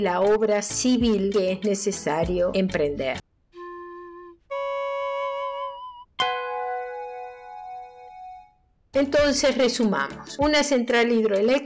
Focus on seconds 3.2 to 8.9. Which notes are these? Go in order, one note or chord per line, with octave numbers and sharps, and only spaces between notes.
F4
C#5 B5
B4 F#5 G#5 C6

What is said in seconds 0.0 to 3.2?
la obra civil que es necesario emprender.